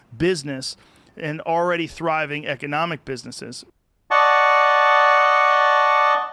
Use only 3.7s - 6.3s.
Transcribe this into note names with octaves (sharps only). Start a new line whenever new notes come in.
D5 D#5 F#5 A5 C#6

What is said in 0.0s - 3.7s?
business and already thriving economic businesses.